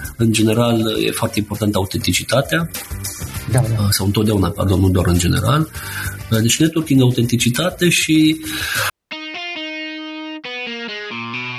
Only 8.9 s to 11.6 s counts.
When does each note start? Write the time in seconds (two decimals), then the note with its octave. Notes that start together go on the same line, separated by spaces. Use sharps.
9.13 D#4
9.34 F4
9.56 D#4
10.45 B3
10.67 A#3
10.89 G#3
11.11 A#2
11.33 B2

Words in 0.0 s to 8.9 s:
în general e foarte important autenticitatea. Da, da. Sau întotdeauna, pardon, nu doar în general. Deci networking, autenticitate și